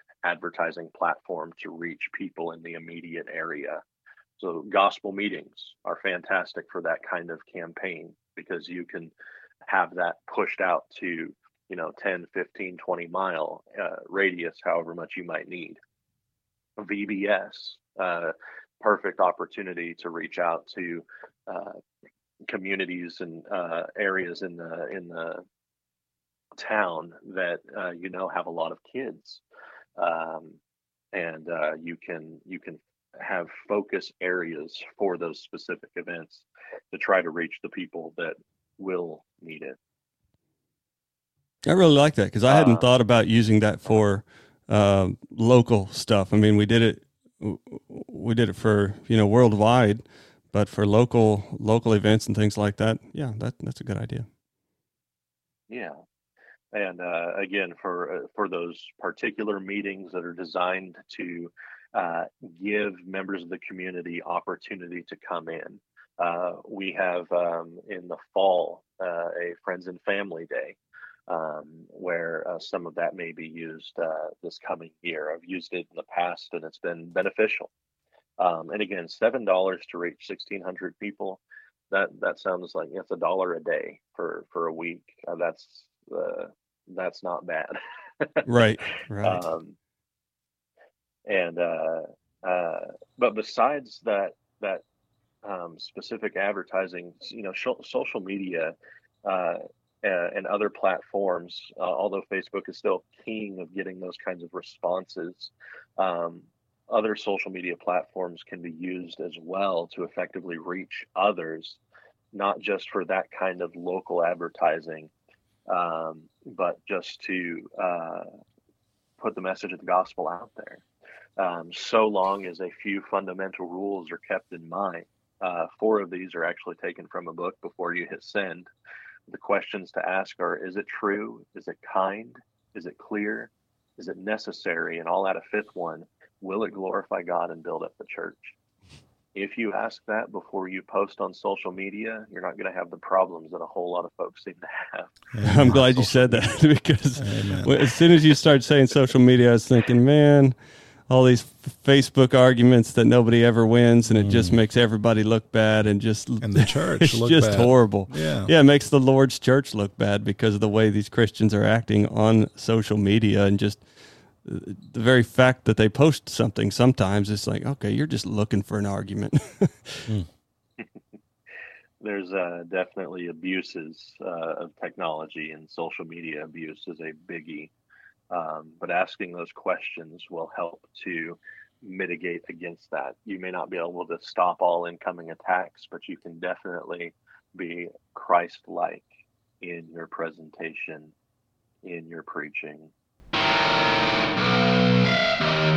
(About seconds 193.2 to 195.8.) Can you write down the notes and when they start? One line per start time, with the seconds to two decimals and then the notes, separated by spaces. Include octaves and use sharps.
193.34 A2 D#3
194.37 B1
195.05 E5 F5
195.41 D#2